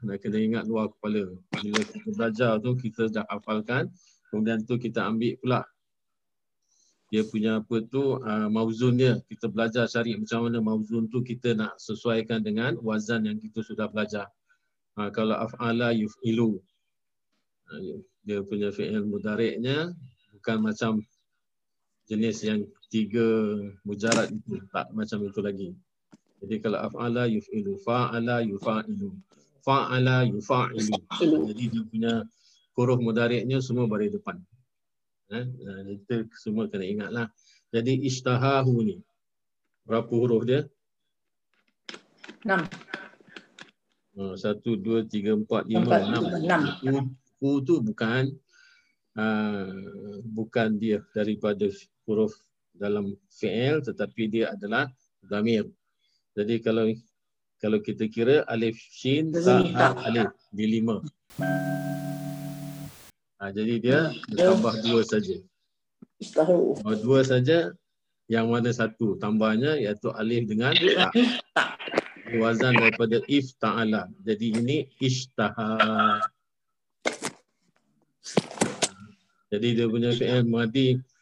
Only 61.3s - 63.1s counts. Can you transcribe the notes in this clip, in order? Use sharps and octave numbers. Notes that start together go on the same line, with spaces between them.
D3 F#3 C#4 E5 F#5 G6